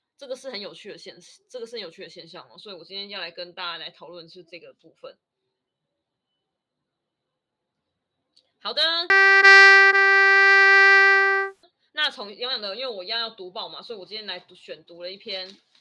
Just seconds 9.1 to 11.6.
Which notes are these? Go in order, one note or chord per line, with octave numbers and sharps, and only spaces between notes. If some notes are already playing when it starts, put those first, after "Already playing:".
Already playing: G4
G4
G4